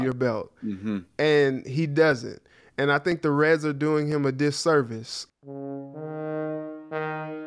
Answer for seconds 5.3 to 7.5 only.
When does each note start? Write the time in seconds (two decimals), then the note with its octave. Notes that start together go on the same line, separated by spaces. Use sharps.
5.45 C#3
5.94 D#3
6.92 D#3